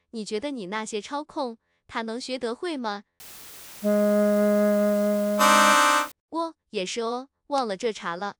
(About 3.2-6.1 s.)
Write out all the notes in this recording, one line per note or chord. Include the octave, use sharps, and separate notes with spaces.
G#3
C4 D4 D#4